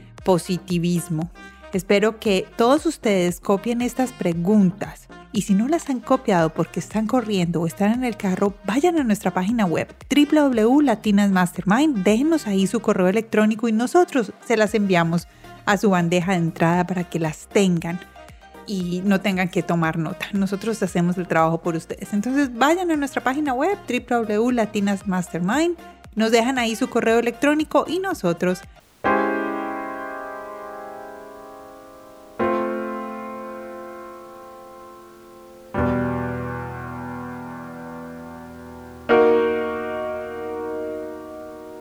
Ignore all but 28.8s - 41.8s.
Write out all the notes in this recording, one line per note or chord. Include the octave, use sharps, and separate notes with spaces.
G#3 C#4 E4 G4 C5
A3 C4 F4
E2 B2 G3
A#3 D#4 F#4 A#4